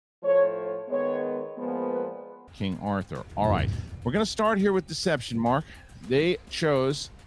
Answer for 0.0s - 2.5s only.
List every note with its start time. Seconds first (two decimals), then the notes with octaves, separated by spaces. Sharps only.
0.22 A2 F3 A3 C#5
0.89 D#3 G#3 B3 C#5
1.57 A#2 F3 G#3 B3
1.90 B4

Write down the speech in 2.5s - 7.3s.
King Arthur. All right. We're going to start here with Deception, Mark. They chose